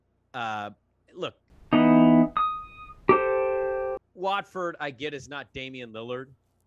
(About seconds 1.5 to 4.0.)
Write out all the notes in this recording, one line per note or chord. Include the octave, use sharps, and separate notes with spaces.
E3 B3 D#4
D#6
G4 A4 C5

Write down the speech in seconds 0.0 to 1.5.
Uh, look,